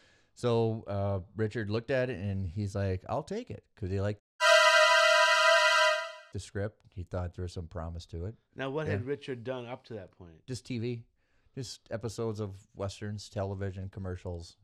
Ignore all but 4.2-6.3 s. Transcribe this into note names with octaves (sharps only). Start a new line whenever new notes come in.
D#5 E5 B5 F6 G6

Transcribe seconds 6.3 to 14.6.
the script. He thought there was some promise to it. Now, what had Richard done up to that point? just TV, just episodes of westerns, television, commercials.